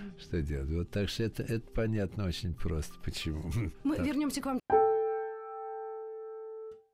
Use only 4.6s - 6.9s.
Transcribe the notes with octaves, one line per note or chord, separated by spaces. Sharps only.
A4 G5